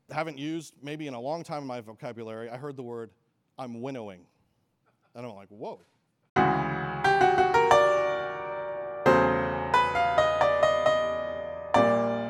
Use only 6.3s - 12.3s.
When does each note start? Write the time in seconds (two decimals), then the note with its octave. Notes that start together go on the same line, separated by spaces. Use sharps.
6.36 D2 C#3 E3 G#3 F#4
7.04 G4
7.21 F#4
7.38 F#4
7.54 A#4
7.71 D5
9.06 E1 E2 C#3 F#3 A3 C5
9.74 B4
9.95 F5
10.18 D#5
10.41 D5
10.63 D#5
10.86 D#5
11.74 A#1 A#2 G3 A#3 D5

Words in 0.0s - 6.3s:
haven't used maybe in a long time in my vocabulary, I heard the word, I'm winnowing. And I'm like, whoa,